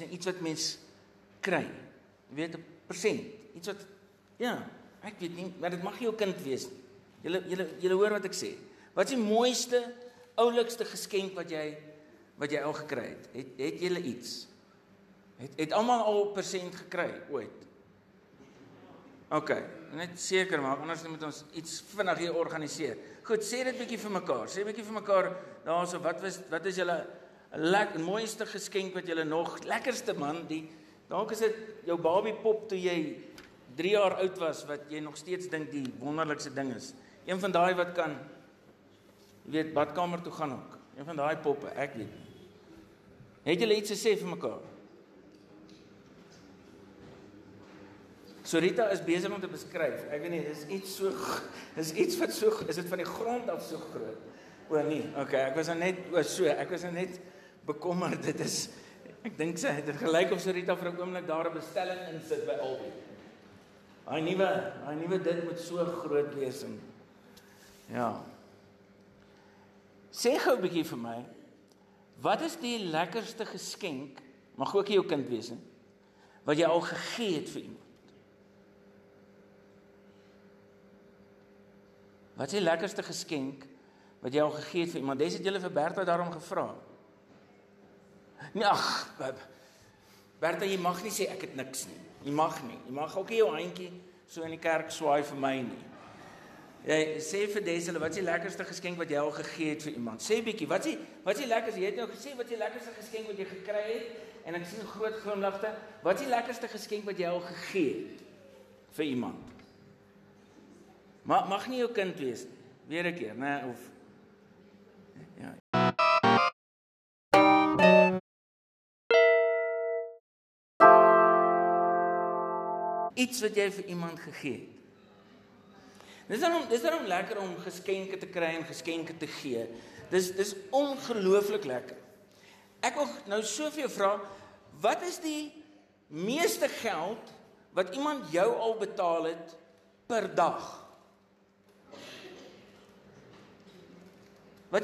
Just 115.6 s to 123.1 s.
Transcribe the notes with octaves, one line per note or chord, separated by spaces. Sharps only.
B2 F#3 E4
D#5 E5 B5 D6 E6
A#2 G3 A#3 C#4 F4 G4
C5 D5 F5 D#6
G3 D#4 G5
F#3 D5 D#5 A5
A#4 E5
F3 A3 G4 E5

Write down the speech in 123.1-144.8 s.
iets wat jy vir iemand gegee het. Dis dan dis dan lekker om geskenke te kry en geskenke te gee. Dis dis ongelooflik lekker. Ek wil nou so vir jou vra, wat is die meeste geld wat iemand jou al betaal het per dag? Wat